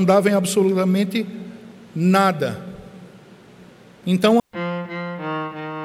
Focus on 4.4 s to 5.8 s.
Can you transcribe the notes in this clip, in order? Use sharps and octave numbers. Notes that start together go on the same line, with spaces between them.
F3
F3
D#3
D#3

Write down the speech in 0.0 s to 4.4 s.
dava em absolutamente nada. Então